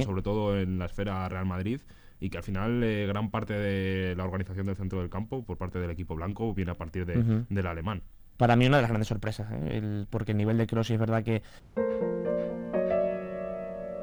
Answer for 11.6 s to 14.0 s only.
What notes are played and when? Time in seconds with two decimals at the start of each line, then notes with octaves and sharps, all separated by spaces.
11.76 A3 A#4 C5
12.01 F3 A#4 C5
12.25 A#3 C5 D5
12.50 A#3
12.73 F#3 C#5 D#5
12.90 D5 E5